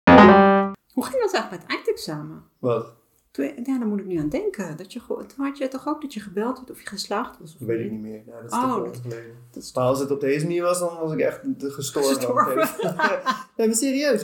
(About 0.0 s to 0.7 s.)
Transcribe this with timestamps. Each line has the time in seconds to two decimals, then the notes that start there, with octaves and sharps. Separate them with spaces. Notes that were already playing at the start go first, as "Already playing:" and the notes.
0.07 F2
0.13 B3
0.18 G#3
0.23 F#3
0.28 G3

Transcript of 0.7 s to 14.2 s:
hoe ging dat eigenlijk met het eindexamen? Wat? Toen, ja, daar moet ik nu aan denken. Dat je, toen had je toch ook dat je gebeld werd of je geslaagd was? Of Dat weet ik niet meer. Nou, dat is Oh, dat- is Maar als het op deze manier was, dan was ik echt de- gestorven. Gestorven. nee, maar serieus.